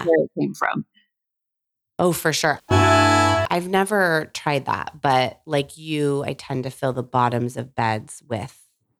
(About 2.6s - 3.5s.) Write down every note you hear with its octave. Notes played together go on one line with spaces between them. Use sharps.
G2 A3 E4 F#4 G#5 A5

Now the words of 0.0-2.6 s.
where it came from. Oh, for sure.